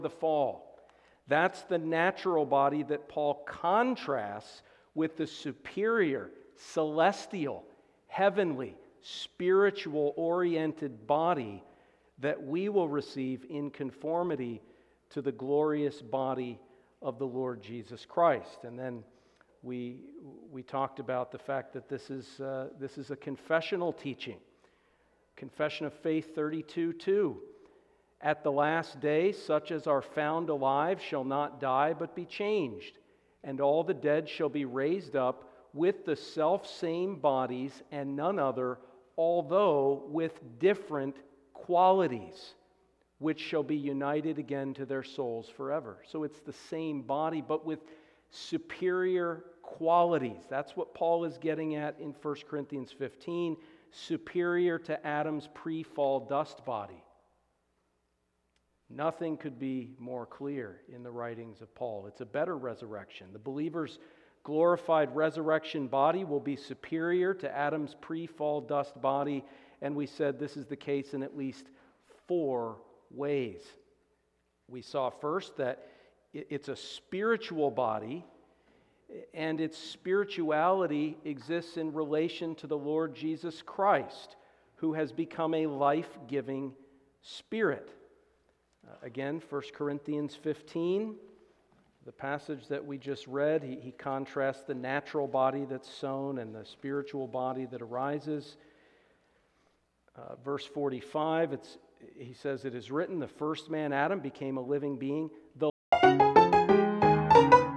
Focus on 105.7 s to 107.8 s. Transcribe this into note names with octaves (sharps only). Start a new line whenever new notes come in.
F5
C#3 F#4 F#5
G#4 G#5
F3 A4 A5
G#4 G#5
G#3 G4 G5
D#2 G#4 G#5
A5
C#3 A#4 A#5
B4 B5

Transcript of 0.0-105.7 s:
the fall. That's the natural body that Paul contrasts with the superior, celestial, heavenly, spiritual oriented body that we will receive in conformity to the glorious body of the Lord Jesus Christ. And then we, we talked about the fact that this is, uh, this is a confessional teaching. Confession of Faith 32 2. At the last day, such as are found alive shall not die, but be changed, and all the dead shall be raised up with the self same bodies and none other, although with different qualities, which shall be united again to their souls forever. So it's the same body, but with superior qualities. That's what Paul is getting at in 1 Corinthians 15, superior to Adam's pre fall dust body. Nothing could be more clear in the writings of Paul. It's a better resurrection. The believer's glorified resurrection body will be superior to Adam's pre fall dust body, and we said this is the case in at least four ways. We saw first that it's a spiritual body, and its spirituality exists in relation to the Lord Jesus Christ, who has become a life giving spirit. Uh, again, 1 Corinthians 15, the passage that we just read, he, he contrasts the natural body that's sown and the spiritual body that arises. Uh, verse 45, it's he says, It is written, the first man, Adam, became a living being. The